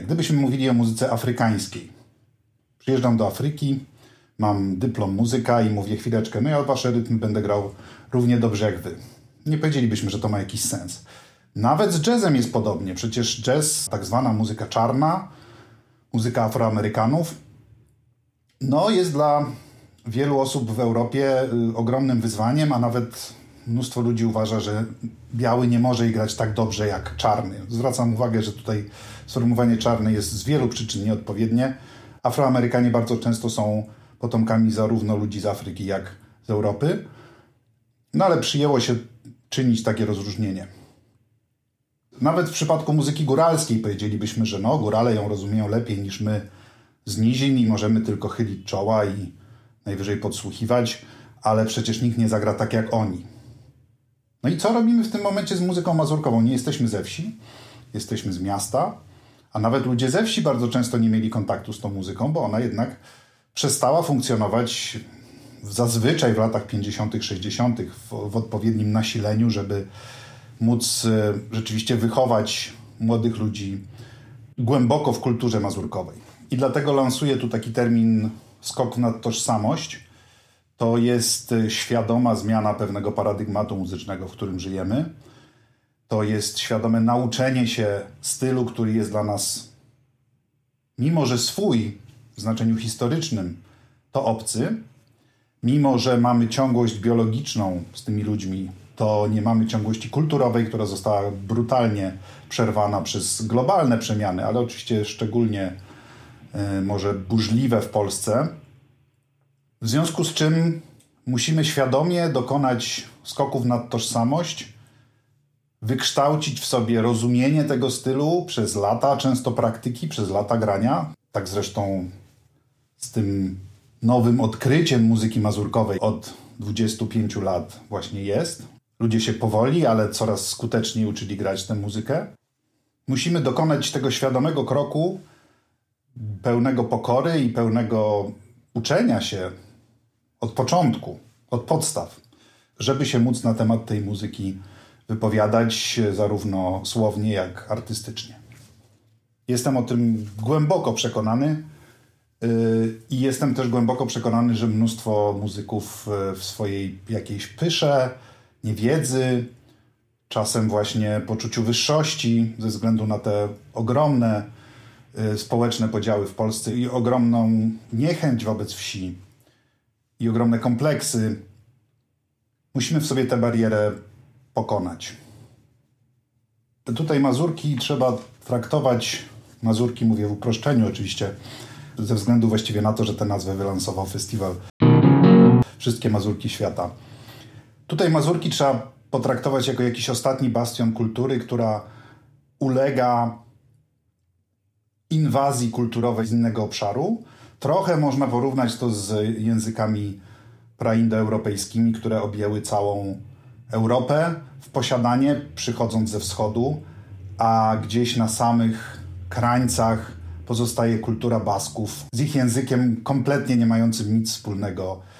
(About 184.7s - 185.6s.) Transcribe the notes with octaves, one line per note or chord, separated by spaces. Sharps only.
B2 D#3
C#3 F3
F#3 A#3
B2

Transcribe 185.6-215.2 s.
Wszystkie Mazurki Świata. Tutaj Mazurki trzeba potraktować jako jakiś ostatni bastion kultury, która ulega inwazji kulturowej z innego obszaru. Trochę można porównać to z językami praindoeuropejskimi, które objęły całą Europę w posiadanie, przychodząc ze wschodu, a gdzieś na samych krańcach pozostaje kultura Basków z ich językiem kompletnie nie mającym nic wspólnego